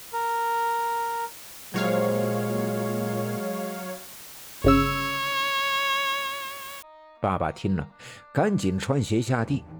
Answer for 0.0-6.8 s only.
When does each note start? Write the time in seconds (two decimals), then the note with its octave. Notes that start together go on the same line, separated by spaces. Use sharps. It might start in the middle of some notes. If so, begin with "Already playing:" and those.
0.13 A#4
1.74 A#2 F3 F#3 G#3 G4 C5 C#5 F5
4.64 G1 C#3 C#5 E6